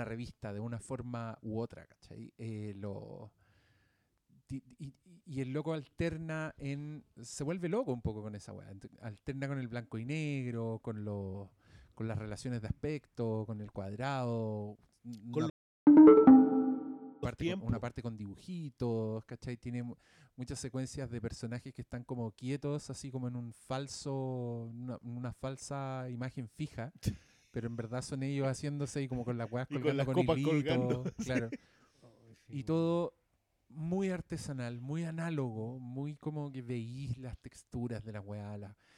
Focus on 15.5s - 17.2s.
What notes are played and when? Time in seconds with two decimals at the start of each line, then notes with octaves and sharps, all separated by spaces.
15.87 D4
15.97 D#4
16.07 A4
16.17 A4
16.27 C4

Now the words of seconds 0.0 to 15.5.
revista de una forma u otra, ¿cachai? Eh, lo, y, y- y el loco alterna en. Se vuelve loco un poco con esa weá. Alterna con el blanco y negro, con los con las relaciones de aspecto, con el cuadrado. Con una los